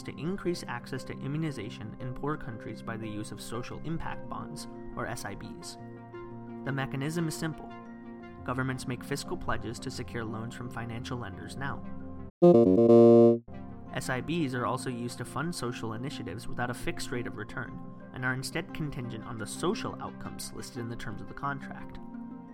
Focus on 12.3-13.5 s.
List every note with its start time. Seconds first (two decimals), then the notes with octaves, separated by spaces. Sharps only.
12.42 F3
12.54 A#2
12.65 F#2
12.77 A#2
12.88 A#2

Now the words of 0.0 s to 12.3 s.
to increase access to immunization in poor countries by the use of social impact bonds, or SIBs. The mechanism is simple governments make fiscal pledges to secure loans from financial lenders now.